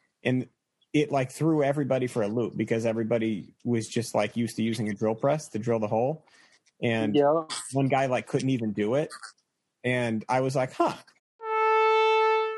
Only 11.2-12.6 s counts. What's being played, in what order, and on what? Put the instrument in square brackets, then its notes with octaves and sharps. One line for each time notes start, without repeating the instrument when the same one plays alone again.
[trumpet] A4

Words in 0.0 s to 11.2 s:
and it like threw everybody for a loop because everybody was just like used to using a drill press to drill the hole. And Yeah, one guy like couldn't even do it and i was like huh